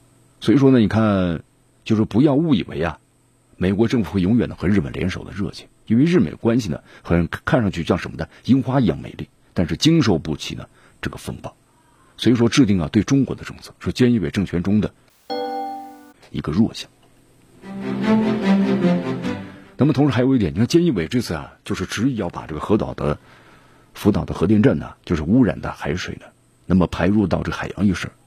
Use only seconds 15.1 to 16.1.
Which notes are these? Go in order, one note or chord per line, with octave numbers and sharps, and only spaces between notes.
B3 D4 G5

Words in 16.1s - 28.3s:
一个弱项。那么同时还有一点，你看菅义伟这次啊，就是执意要把这个核岛的。福岛的核电站呢，就是污染的海水呢，那么排入到这海洋一事，